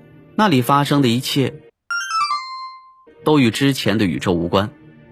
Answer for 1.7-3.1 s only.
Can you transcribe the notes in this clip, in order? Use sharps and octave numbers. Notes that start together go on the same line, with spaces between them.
F6
G6
E6
D6
C6